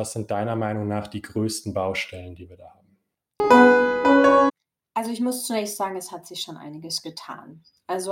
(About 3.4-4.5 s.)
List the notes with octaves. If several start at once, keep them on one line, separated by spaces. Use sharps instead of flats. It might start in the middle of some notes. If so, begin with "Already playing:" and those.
Already playing: G#4
B3 B4
C#4 B4
C#5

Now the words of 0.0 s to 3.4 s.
was sind deiner Meinung nach die größten Baustellen, die wir da haben?